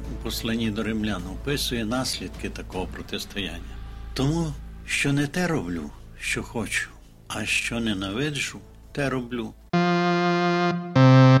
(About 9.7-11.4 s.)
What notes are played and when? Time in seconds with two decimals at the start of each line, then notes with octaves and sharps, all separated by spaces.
9.73 F3
10.96 C3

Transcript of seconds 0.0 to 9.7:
у посланні до римлян описує наслідки такого протистояння. Тому, що не те роблю, що хочу, а що ненавиджу, те роблю.